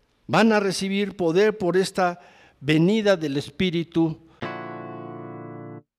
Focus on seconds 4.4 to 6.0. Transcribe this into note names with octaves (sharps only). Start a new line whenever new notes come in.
A#2 D3 F3 E4 F#4